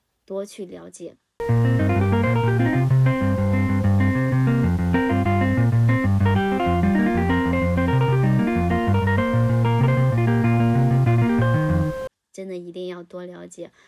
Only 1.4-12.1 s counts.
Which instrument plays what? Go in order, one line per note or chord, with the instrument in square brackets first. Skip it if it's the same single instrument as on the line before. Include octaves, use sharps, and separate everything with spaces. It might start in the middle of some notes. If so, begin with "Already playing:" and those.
Already playing: [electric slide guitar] A#4
A#2
C4
G2 D#4
F4
G2
G4
A#3 A#4
A#2 C5
A#4
A#2 G4
C4 F4
D#4
C3 F4
C3
C4 C5
G2
G2
C4
G2
G2
C4
C3
C3
A#3
F2
F2
C4 A#4
G2 F4
G2 F4
C4
A#2
A#2
C4
G2
G2
A#4
G3 G4
C4
F4
F2
G3 F4
A#3 D#4
F4
F2 G4
C4 A#4
F2
C5
F2
C4 C5
A#4
C3
A#4
C3 G4
G3 D#4
A#3
F4
F2
A#3 F4
G2
A#4
G2
A#4
A#3 C5
A#2
A#2
A#3 A#4
C3 A#4
C5
C3
A#2
F4
A#3 G4
A#2 F4
A#3
C3
C3
A#2 F4
A#3 F4
G4
A#2 C5
D#3
F2